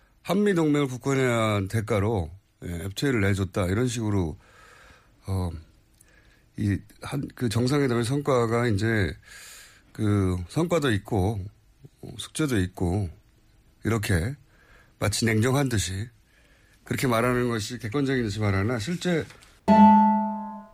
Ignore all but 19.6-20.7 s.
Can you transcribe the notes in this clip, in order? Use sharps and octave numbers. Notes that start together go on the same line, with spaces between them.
G#3 E5 A5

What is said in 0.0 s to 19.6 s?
한미 동맹을 굳건해야 한 대가로 예, FTA를 내줬다 이런 식으로 어 이 한 그 정상회담의 성과가 이제 그 성과도 있고 어, 숙제도 있고 이렇게 마치 냉정한 듯이 그렇게 말하는 것이 객관적인 듯이 말하나 실제